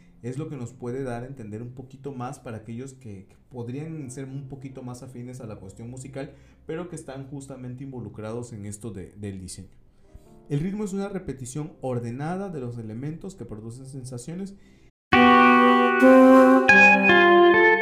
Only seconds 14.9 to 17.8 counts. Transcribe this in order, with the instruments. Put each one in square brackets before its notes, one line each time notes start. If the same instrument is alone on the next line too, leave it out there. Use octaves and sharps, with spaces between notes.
[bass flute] B3 [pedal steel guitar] F#4 G4
[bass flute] C4
[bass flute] G3 [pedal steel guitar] G#5
[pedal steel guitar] F4
A4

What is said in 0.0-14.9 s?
es lo que nos puede dar a entender un poquito más para aquellos que, podrían ser un poquito más afines a la cuestión musical, pero que están justamente involucrados en esto del diseño. El ritmo es una repetición ordenada de los elementos que producen sensaciones